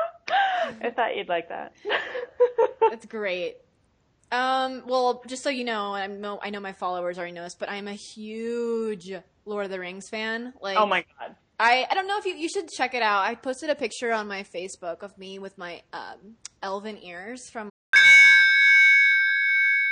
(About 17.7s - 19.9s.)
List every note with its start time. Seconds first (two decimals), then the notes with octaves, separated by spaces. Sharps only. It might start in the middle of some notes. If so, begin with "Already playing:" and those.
17.93 G6 G#6 C#7